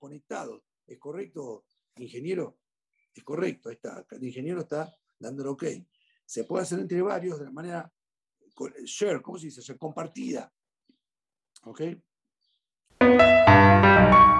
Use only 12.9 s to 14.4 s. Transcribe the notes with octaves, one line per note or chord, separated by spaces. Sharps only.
B3
E5
G2
F4
G3
B1
C#6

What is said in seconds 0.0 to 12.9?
conectados. ¿Es correcto, ingeniero? Es correcto, ahí está. El ingeniero está dándole ok se puede hacer entre varios de la manera share, ¿cómo se dice? compartida. ¿Ok?